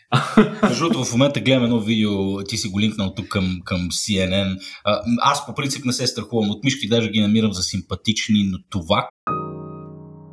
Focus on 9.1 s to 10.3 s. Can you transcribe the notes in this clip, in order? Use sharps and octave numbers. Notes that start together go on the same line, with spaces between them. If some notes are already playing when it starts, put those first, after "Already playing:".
F#2 D#3 G#3 D#6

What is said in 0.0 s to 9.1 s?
Между другото, в момента гледам едно видео, ти си го линкнал тук към, към CNN. Аз по принцип не се страхувам от мишки, даже ги намирам за симпатични, но това